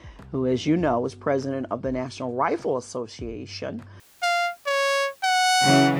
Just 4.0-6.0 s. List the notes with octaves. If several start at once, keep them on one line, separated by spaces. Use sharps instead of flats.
F5
C#5
F#5
C#3 E3 F#3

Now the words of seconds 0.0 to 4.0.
who, as you know, is president of the National Rifle Association,